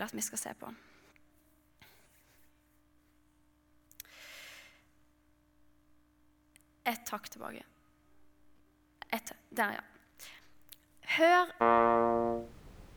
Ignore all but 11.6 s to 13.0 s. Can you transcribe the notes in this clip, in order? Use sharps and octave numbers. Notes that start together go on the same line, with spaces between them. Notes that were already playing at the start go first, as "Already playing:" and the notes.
Already playing: A#2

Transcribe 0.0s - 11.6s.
vil at vi skal se på. Et takk tilbake. Et, der, ja. Hør,